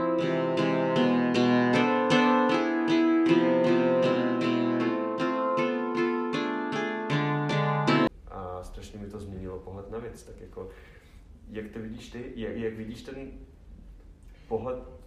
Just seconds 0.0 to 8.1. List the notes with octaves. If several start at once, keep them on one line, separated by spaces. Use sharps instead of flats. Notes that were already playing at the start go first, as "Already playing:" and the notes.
Already playing: F3 C4 E4
C3 E3 G#3
C3 E3 G#3
B2 G#3 B3
B2 G#3 B3
B3 D4 A4 C5
B3 D4 A4 C5
B3 E4 G#4
B3 E4 G#4
C3 F3 B3
C3 F3 B3
B2 G#3 C4 E4
B2 G#3 C4 E4
A3 C4 F4
A3 C4 F4
B3 F4 A4
B3 F4 A4
A3 D4 G#4
A3 D4 G#4
D3 G#3 D4
D3 G#3 D4
B2 A3 C4 E4